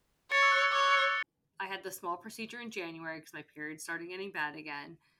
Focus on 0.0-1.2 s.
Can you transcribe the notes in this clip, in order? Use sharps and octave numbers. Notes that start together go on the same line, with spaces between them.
C#5 A6 C#7
E6
F#6
E6
C#5 D6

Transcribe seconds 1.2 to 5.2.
i had the small procedure in january because my period started getting bad again.